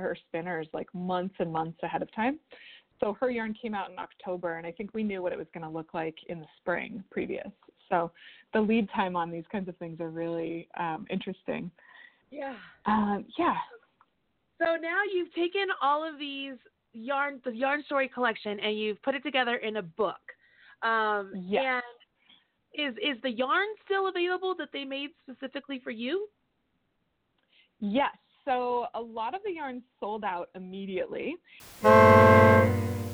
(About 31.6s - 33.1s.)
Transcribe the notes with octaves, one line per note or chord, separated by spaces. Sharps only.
G2 A#2 A3 B3 C5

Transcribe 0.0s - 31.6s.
her spinners like months and months ahead of time. So her yarn came out in October, and I think we knew what it was going to look like in the spring previous. So the lead time on these kinds of things are really um, interesting. Yeah. Um, yeah. So now you've taken all of these yarn, the yarn story collection, and you've put it together in a book. Um, Yes. And is is the yarn still available that they made specifically for you? Yes. So a lot of the yarns sold out immediately,